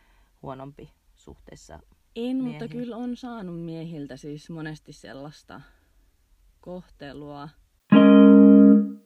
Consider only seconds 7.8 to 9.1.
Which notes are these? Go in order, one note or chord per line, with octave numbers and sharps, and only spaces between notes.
G#3 C#4 A#4 D#5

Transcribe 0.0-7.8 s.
huonompi suhteessa En, miehiin? mutta kyllä on saanut miehiltä siis monesti sellaista kohtelua,